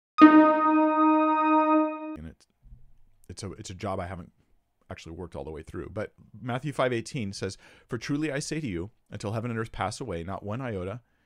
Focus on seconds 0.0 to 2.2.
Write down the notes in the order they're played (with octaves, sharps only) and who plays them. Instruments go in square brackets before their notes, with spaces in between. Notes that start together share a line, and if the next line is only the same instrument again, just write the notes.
[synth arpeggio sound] D#4 D#6